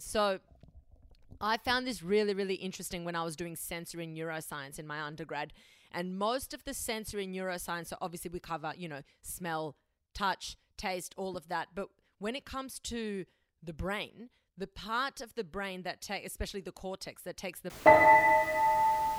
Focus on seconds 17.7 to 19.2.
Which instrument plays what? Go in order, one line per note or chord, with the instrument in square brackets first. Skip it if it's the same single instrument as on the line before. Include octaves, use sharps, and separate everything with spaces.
[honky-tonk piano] D#5 A5 B6